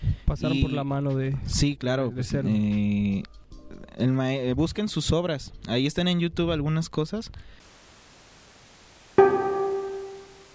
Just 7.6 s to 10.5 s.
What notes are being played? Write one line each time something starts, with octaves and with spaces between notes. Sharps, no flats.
G4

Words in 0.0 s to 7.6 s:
Pasaron Y- por la mano de... sí, claro, De pues, eh, el eh, busquen sus obras, ahí están en YouTube algunas cosas,